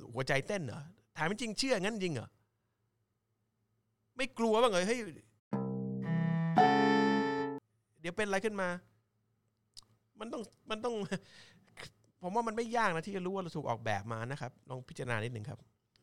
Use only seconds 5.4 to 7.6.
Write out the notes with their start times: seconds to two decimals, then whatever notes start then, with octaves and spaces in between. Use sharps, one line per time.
5.53 C2
6.03 E3
6.57 C#2 C#3 A4 F#5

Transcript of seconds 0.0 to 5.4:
หัวใจเต้นเหรอถามจริงเชื่องั้นจริงเหรอไม่กลัวบ้างเหรอเฮ้ย